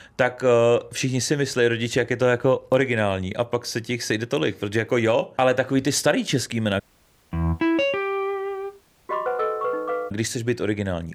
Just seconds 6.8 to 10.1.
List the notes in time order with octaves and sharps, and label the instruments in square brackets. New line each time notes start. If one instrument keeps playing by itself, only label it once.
[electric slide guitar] E2
E4
C#5
G4
[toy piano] F#4 G4 D#5 B5 C6 D6
B4 C5 F#5 G#5
A4 D#5 G#5 E6
B4 C#6
D#4
B4 F5 D6